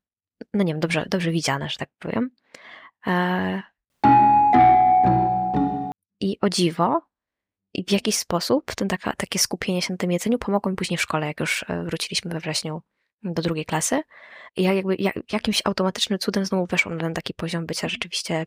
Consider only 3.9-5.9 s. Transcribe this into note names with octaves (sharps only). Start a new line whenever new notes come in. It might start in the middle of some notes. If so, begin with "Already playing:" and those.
E2 B2 G#3 C#4 E4 G#5
B1 B2 B3 E4 F#5
B1 B2 F#3 E4
C#2 C#3 F#3 C#4